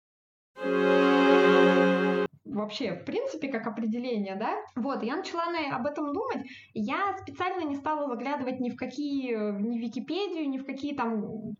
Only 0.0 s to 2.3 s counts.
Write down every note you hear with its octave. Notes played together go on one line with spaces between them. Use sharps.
F#3 C#4 G#4 C5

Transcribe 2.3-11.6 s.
вообще, в принципе, как определение, да? Вот, я начала на, об этом думать. Я специально не стала заглядывать ни в какие, ни в Википедию, ни в какие там